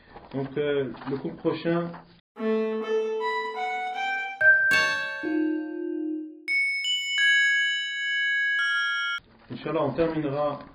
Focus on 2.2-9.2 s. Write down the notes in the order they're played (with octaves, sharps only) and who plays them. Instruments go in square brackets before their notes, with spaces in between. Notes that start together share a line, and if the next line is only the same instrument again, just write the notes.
[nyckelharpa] A3
A4
B5
F#5
G5
[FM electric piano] D#5 [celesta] G6
[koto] C#5 A5
[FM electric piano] D#4 F4
[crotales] C#7
F#7
G#6
F6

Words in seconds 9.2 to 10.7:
Inch'Allah, on terminera